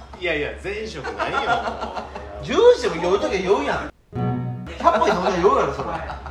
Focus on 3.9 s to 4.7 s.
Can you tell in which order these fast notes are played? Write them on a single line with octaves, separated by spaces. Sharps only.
G#3 B2 F#3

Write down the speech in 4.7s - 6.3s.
100杯飲んだら酔うやろそれ。